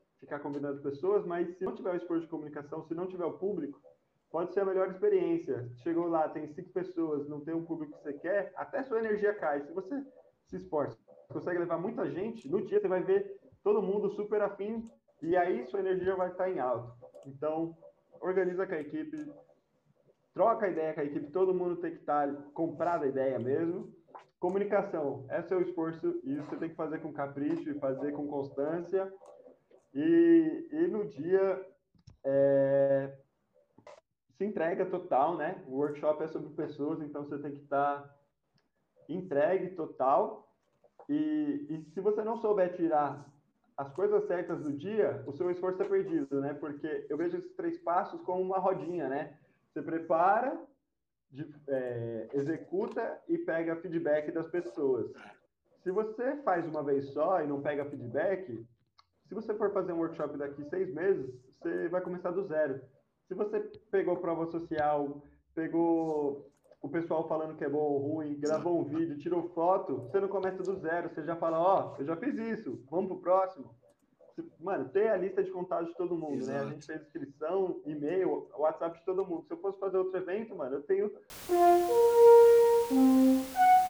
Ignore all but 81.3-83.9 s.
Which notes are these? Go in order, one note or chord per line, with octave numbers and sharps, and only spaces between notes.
F4
A#4
C4
F#5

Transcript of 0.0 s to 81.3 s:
ficar convidando pessoas, mas se não tiver o esforço de comunicação, se não tiver o público, pode ser a melhor experiência. Chegou lá, tem cinco pessoas, não tem um público que você quer, até sua energia cai. Se você se esforça, consegue levar muita gente, no dia você vai ver todo mundo super afim e aí sua energia vai estar em alto. Então, organiza com a equipe, troca a ideia com a equipe, todo mundo tem que estar comprado a ideia mesmo. Comunicação é seu esforço e você tem que fazer com capricho e fazer com constância. E, e no dia é, se entrega total, né? O workshop é sobre pessoas, então você tem que estar entregue total. E, e se você não souber tirar as coisas certas do dia, o seu esforço é perdido, né? Porque eu vejo esses três passos como uma rodinha, né? Você prepara, de, é, executa e pega feedback das pessoas. Se você faz uma vez só e não pega feedback, se você for fazer um workshop daqui seis meses, você vai começar do zero. Se você pegou prova social, pegou o pessoal falando que é bom ou ruim, gravou um vídeo, tirou foto, você não começa do zero, você já fala, ó, oh, eu já fiz isso, vamos pro próximo. Mano, tem a lista de contatos de todo mundo, Exato. né? A gente fez inscrição, e-mail, WhatsApp de todo mundo. Se eu fosse fazer outro evento, mano, eu tenho